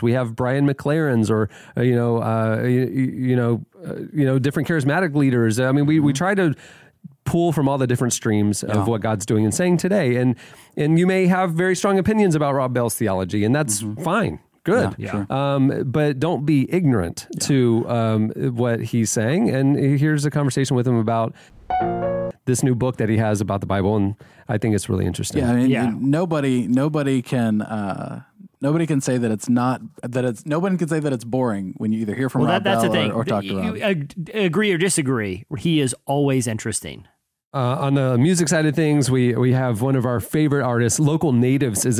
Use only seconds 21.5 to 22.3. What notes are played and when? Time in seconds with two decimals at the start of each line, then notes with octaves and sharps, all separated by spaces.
21.70 F#5
21.80 A#2 F3 F5
22.02 C#5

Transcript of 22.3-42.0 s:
this new book that he has about the Bible. And I think it's really interesting. Yeah, I mean, Yeah. nobody nobody can uh, nobody can say that it's not that it's nobody can say that it's boring when you either hear from Well, Rob that, that's Bell the thing. or, or talk to You Rob. ag- agree or disagree, he is always interesting. Uh, on the music side of things, we we have one of our favorite artists, local natives, is